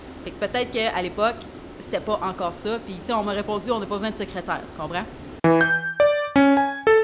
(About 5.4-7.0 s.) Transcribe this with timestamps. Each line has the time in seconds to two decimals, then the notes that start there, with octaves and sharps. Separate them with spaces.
5.44 E3
5.61 G6
6.00 D5
6.36 C#4
6.57 G#5
6.87 A4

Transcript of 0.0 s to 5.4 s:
Fait que peut-être qu'à l'époque, c'était pas encore ça. Puis, tu sais, on m'a répondu, on n'a pas besoin de secrétaire, tu comprends?